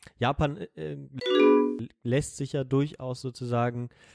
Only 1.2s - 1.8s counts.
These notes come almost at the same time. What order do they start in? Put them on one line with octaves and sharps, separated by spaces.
B4 F#4 D4 G#4 B3